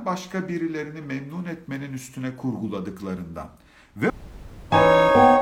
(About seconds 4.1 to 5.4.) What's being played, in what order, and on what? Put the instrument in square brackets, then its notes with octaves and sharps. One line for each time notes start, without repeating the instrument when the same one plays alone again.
[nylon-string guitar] E3 C#4 [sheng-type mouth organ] D#4 C#5 [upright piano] G#5
[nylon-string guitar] B3 C5 G5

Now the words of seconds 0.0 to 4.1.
başka birilerini memnun etmenin üstüne kurguladıklarından ve